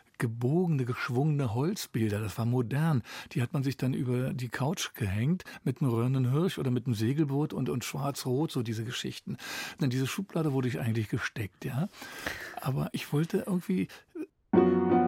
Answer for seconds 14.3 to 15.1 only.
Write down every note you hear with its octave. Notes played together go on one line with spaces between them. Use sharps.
F#2 F3 B3 F#4
F3 B3